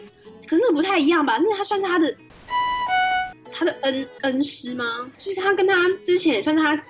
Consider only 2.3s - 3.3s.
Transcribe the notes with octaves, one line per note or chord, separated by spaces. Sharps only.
B5
F#5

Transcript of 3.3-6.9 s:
他的恩恩师吗？就是他跟他之前也算是他。